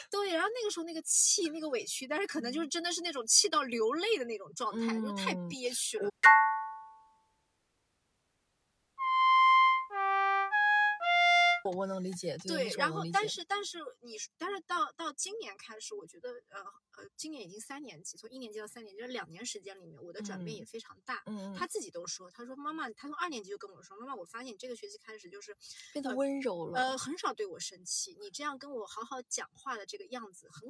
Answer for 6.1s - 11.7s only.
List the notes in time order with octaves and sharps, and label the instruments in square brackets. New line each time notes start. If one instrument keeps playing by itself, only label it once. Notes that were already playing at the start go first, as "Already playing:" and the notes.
[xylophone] A5 C#6 F#6 A#6 C7
[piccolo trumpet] C6
G4
G#5
F5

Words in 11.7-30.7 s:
我我能理解。对，然后但是但是你但是到到今年开始，我觉得呃呃，今年已经三年级，从一年级到三年级这两年时间里面，我的转变也非常大。嗯他自己都说，他说妈妈，他从二年级就跟我说，妈妈，我发现你这个学期开始就是变得温柔了，呃，很少对我生气，你这样跟我好好讲话的这个样子很。